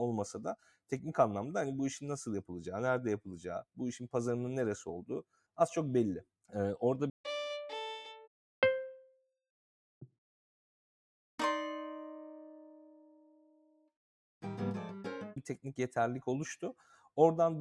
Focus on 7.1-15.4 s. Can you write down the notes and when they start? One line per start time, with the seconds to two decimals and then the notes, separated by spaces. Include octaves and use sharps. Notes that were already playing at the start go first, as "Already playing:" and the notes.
7.25 D5
7.69 A4
8.63 C5
11.39 D#4 D5 C6
14.42 A2 D#3 G3 G5
14.57 G#2 C#3 F3 G3 A#3 B3
14.74 F3 G#3 A3 A4 C5 D5
14.89 G3
15.04 C#4 A4 A#4 C5
15.21 G#3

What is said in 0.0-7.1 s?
olmasa da teknik anlamda hani bu işin nasıl yapılacağı, nerede yapılacağı, bu işin pazarının neresi olduğu az çok belli. E, orada